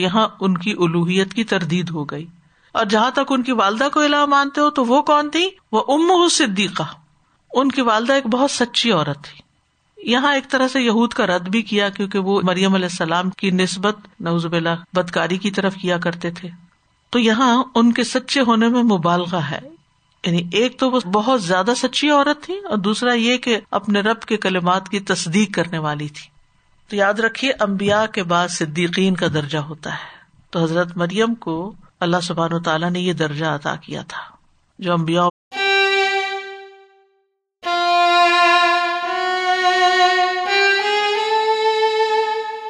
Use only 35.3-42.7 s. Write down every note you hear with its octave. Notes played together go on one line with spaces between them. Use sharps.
G4
F4
F#4
G4
G#4
A4